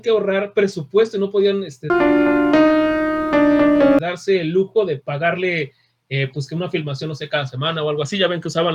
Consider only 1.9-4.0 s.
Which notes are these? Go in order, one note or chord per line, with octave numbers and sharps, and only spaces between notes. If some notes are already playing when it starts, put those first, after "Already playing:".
Already playing: F4 F#4
D4
D4
D#4
D4
D4
C#4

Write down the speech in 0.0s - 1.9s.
que ahorrar presupuesto y no podían este,